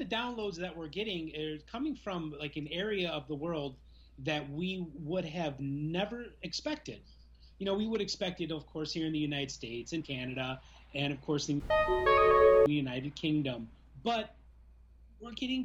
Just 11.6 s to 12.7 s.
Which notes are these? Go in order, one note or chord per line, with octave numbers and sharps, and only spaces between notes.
D#5 A5
F#4
A4 C#5
D#5
F#4
C#5
A4